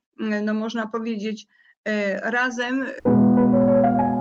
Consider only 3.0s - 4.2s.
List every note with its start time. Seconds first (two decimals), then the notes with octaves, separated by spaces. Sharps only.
3.05 B2 G#3 B3 B4
3.37 B4
3.53 C#5
3.67 C#5
3.83 F5
3.99 G#5